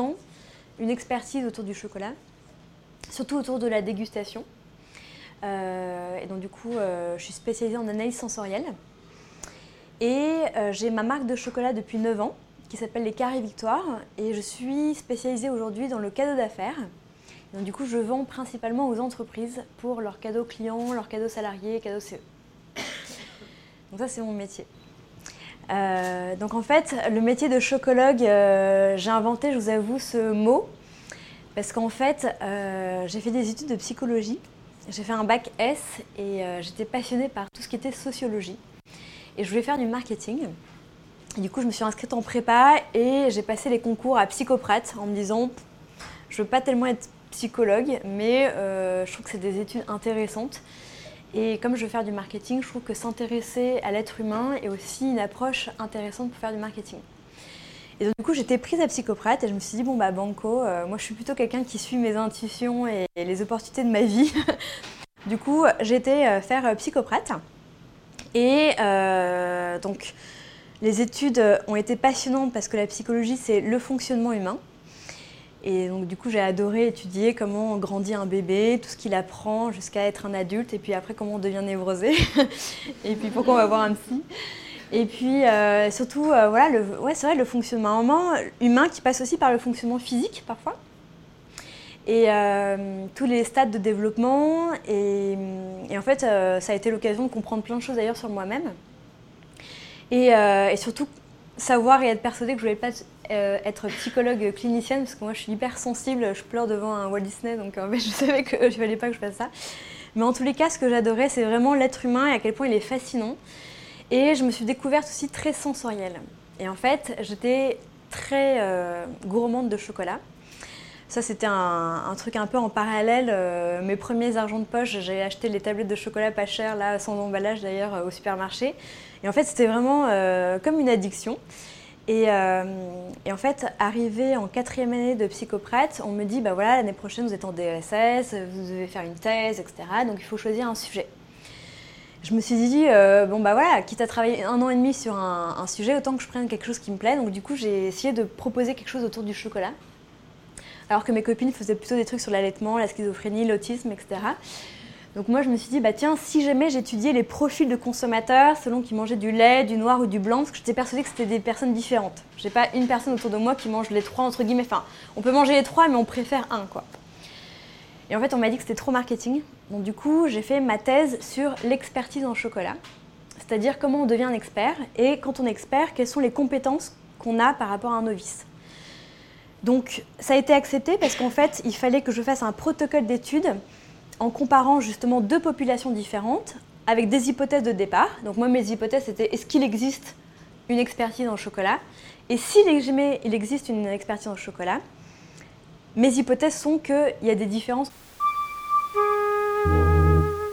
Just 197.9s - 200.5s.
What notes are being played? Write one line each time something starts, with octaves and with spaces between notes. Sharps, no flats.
D6
G#4
E2 D#3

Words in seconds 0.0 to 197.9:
ans une expertise autour du chocolat, surtout autour de la dégustation. Euh, et donc du coup, euh, je suis spécialisée en analyse sensorielle. Et j'ai ma marque de chocolat depuis 9 ans qui s'appelle les Carrés Victoire. Et je suis spécialisée aujourd'hui dans le cadeau d'affaires. Donc du coup, je vends principalement aux entreprises pour leurs cadeaux clients, leurs cadeaux salariés, cadeaux CE. Donc ça, c'est mon métier. Euh, donc en fait, le métier de chocologue, euh, j'ai inventé, je vous avoue, ce mot parce qu'en fait, euh, j'ai fait des études de psychologie. J'ai fait un bac S et j'étais passionnée par tout ce qui était sociologie. Et je voulais faire du marketing. du coup, je me suis inscrite en prépa et j'ai passé les concours à psychoprate en me disant, je veux pas tellement être psychologue, mais je trouve que c'est des études intéressantes. Et comme je veux faire du marketing, je trouve que s'intéresser à l'être humain est aussi une approche intéressante pour faire du marketing. Et donc du coup, j'étais prise à psychoprate et je me suis dit, bon bah banco, euh, moi je suis plutôt quelqu'un qui suit mes intuitions et, les opportunités de ma vie. du coup, été euh, faire euh, psychoprate. Et donc, les études ont été passionnantes parce que la psychologie, c'est le fonctionnement humain. Et donc du coup, j'ai adoré étudier comment grandit un bébé, tout ce qu'il apprend jusqu'à être un adulte, et puis après comment on devient névrosé, et puis pourquoi on va voir un psy. Et puis euh, surtout, euh, voilà, ouais, c'est vrai, le fonctionnement humain qui passe aussi par le fonctionnement physique parfois. Et euh, tous les stades de développement. Et, en fait, ça a été l'occasion de comprendre plein de choses d'ailleurs sur moi-même. Et, surtout, savoir et être persuadée que je voulais pas être psychologue clinicienne parce que moi je suis hyper sensible, je pleure devant un Walt Disney donc en fait, je savais que je fallait pas que je fasse ça. Mais en tous les cas, ce que j'adorais, c'est vraiment l'être humain et à quel point il est fascinant. Et je me suis découverte aussi très sensorielle. Et en fait, j'étais très euh, gourmande de chocolat. Ça, c'était un, truc un peu en parallèle. Euh, mes premiers argents de poche, j'ai acheté les tablettes de chocolat pas chères, là, sans emballage d'ailleurs, au supermarché. Et en fait, c'était vraiment comme une addiction. Euh, et, en fait, arrivé en quatrième année de psychoprate, on me dit, bah voilà, l'année prochaine, vous êtes en DSS, vous devez faire une thèse, etc. Donc il faut choisir un sujet. Je me suis dit, euh, bon bah voilà, quitte à travailler un an et demi sur un, sujet, autant que je prenne quelque chose qui me plaît. Donc du coup, j'ai essayé de proposer quelque chose autour du chocolat. Alors que mes copines faisaient plutôt des trucs sur l'allaitement, la schizophrénie, l'autisme, etc. Donc moi je me suis dit, bah tiens, si jamais j'étudiais les profils de consommateurs selon qu'ils mangeaient du lait, du noir ou du blanc, parce que j'étais persuadée que c'était des personnes différentes. J'ai pas une personne autour de moi qui mange les trois entre guillemets. Enfin, on peut manger les trois, mais on préfère un quoi. Et en fait, on m'a dit que c'était trop marketing. Donc du coup, j'ai fait ma thèse sur l'expertise en chocolat, c'est-à-dire comment on devient un expert et quand on est expert, quelles sont les compétences qu'on a par rapport à un novice. Donc ça a été accepté parce qu'en fait, il fallait que je fasse un protocole d'études en comparant justement deux populations différentes avec des hypothèses de départ. Donc moi, mes hypothèses, c'était est-ce qu'il existe une expertise en chocolat? Et s'il il existe une expertise en chocolat, mes hypothèses sont qu'il y a des différences